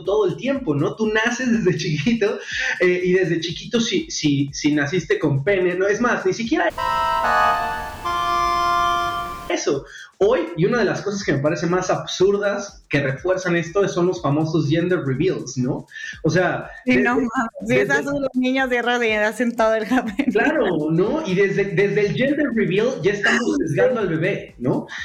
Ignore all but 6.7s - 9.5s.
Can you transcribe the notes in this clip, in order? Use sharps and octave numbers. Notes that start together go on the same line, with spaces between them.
C5 E5 A#5 B5
A#3 D#5 F#5 G#5 A5 F#6
A5
F4 C6 D6